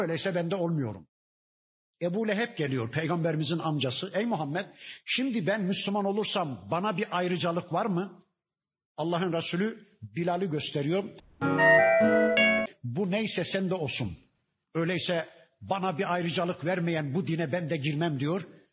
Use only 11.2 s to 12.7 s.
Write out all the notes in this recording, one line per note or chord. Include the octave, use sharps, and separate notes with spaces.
D#3 F#3 C#4
E5 A#5
F5 G5
A3 D#4 B4
F#2 A3 C#5